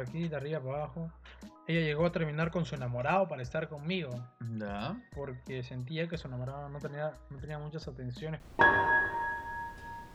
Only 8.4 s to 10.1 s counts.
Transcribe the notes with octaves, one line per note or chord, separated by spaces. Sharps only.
A#5 G#6